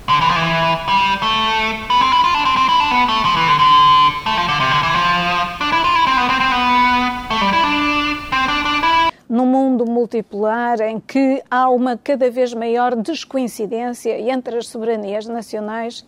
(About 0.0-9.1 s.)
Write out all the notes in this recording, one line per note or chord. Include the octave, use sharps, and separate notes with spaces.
D3
E3
F3
E3
G3
A3
B3
C4
E4
F4
D4
C4
C4
E4
D4
B3
A3
F3
E3
D3
D3
A3
F3
D3
C3
D3
E3
F3
D4
E4
F4
E4
C4
B3
C4
C4
B3
A3
G3
E4
D4
C4
D4
D4
E4